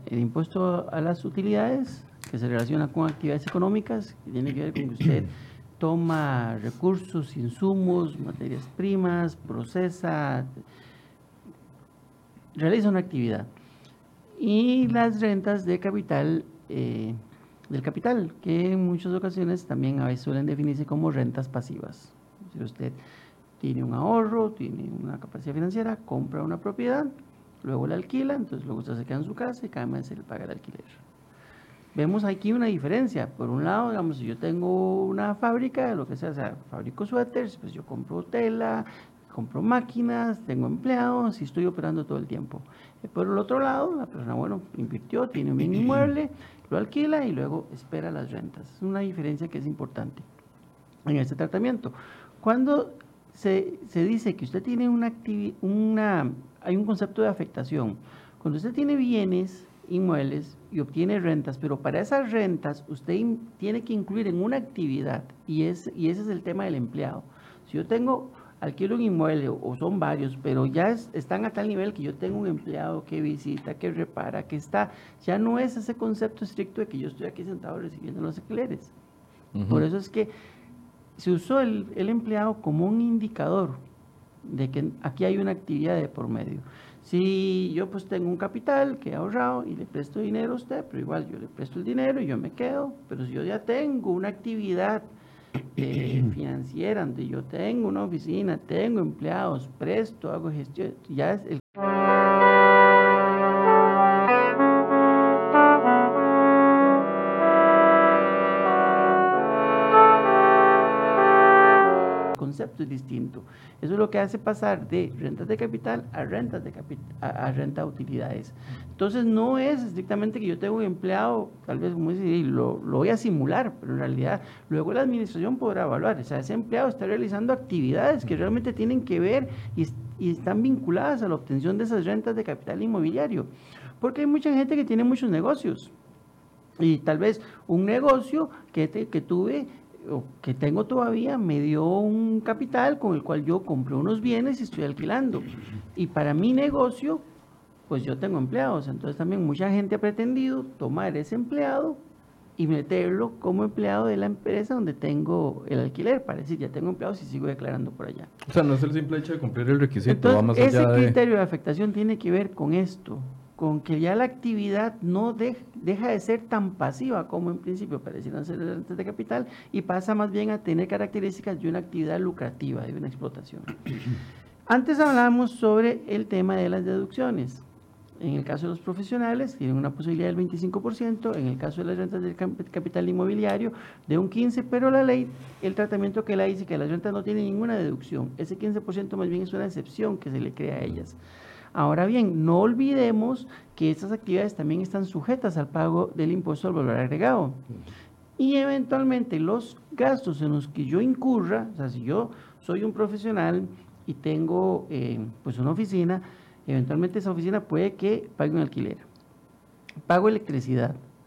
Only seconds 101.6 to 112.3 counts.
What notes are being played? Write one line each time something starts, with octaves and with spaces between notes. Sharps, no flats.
F#2 C#3 G3
B4
B4
A4
G4
C#3 F#3 A3 B3
C#4
C#4
D4
B3
C#4
F#2 E3 G3
E4
F#4
C#3 E3 A3
A4
G4
G4
F#2 C#3 F#3 A3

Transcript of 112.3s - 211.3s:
concepto es distinto. Eso es lo que hace pasar de rentas de capital a rentas de a, renta de utilidades. Entonces no es estrictamente que yo tengo un empleado, tal vez como dice, lo, lo voy a simular, pero en realidad luego la administración podrá evaluar. O sea, ese empleado está realizando actividades que realmente tienen que ver y están vinculadas a la obtención de esas rentas de capital inmobiliario. Porque hay mucha gente que tiene muchos negocios. Y tal vez un negocio que, que tuve o que tengo todavía me dio un capital con el cual yo compré unos bienes y estoy alquilando. Y para mi negocio, pues yo tengo empleados. Entonces también mucha gente ha pretendido tomar ese empleado y meterlo como empleado de la empresa donde tengo el alquiler, para decir, ya tengo empleados y sigo declarando por allá. O sea, no es el simple hecho de cumplir el requisito, Entonces, ese criterio de afectación tiene que ver con esto, con que ya la actividad no deja de ser tan pasiva como en principio parecieron ser antes de capital y pasa más bien a tener características de una actividad lucrativa, de una explotación. Antes hablábamos sobre el tema de las deducciones. En el caso de los profesionales, tienen una posibilidad del 25%, en el caso de las rentas del capital inmobiliario, de un 15%, pero la ley, el tratamiento que la dice que las rentas no tienen ninguna deducción, ese 15% más bien es una excepción que se le crea a ellas. Ahora bien, no olvidemos que estas actividades también están sujetas al pago del impuesto al valor agregado. Y eventualmente los gastos en los que yo incurra, o sea, si yo soy un profesional y tengo eh, pues una oficina, eventualmente esa oficina puede que pague un alquiler. Pago electricidad,